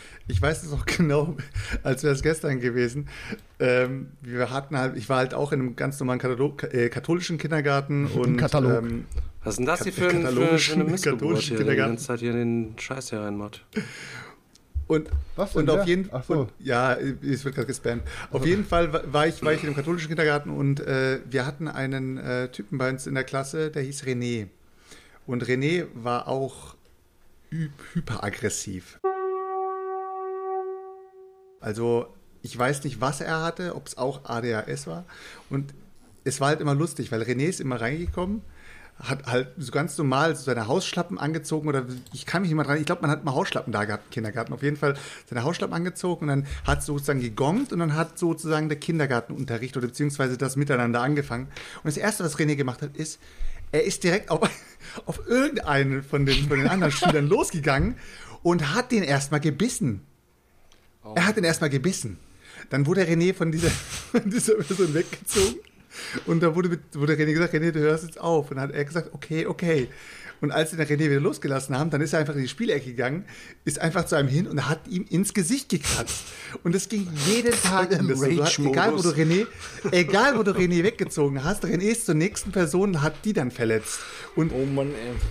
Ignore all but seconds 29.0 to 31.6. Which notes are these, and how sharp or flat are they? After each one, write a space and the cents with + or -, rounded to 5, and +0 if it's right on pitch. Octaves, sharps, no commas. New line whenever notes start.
F#4 +45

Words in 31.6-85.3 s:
Also ich weiß nicht, was er hatte, ob es auch ADHS war. Und es war halt immer lustig, weil René ist immer reingekommen, hat halt so ganz normal seine Hausschlappen angezogen oder ich kann mich nicht mal dran, ich glaube, man hat mal Hausschlappen da gehabt im Kindergarten. Auf jeden Fall seine Hausschlappen angezogen und dann hat sozusagen gegongt und dann hat sozusagen der Kindergartenunterricht oder beziehungsweise das Miteinander angefangen. Und das Erste, was René gemacht hat, ist, er ist direkt auf, auf irgendeinen von den, von den anderen Schülern losgegangen und hat den erstmal gebissen. Er hat den erstmal gebissen. Dann wurde René von dieser, von dieser Person weggezogen. Und da wurde, mit, wurde René gesagt, René, du hörst jetzt auf. Und dann hat er gesagt, okay, okay. Und als sie den René wieder losgelassen haben, dann ist er einfach in die Spielecke gegangen, ist einfach zu einem hin und hat ihm ins Gesicht gekratzt. Und das ging jeden Tag. Und das, du hast, egal, wo du René, egal, wo du René weggezogen hast, René ist zur nächsten Person, hat die dann verletzt. Und Oh Mann, ey.